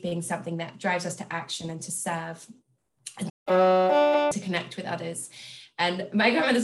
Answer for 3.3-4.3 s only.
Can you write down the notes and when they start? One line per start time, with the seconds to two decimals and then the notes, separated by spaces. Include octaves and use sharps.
3.49 F#3
3.93 D4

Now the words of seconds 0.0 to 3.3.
being something that drives us to action and to serve and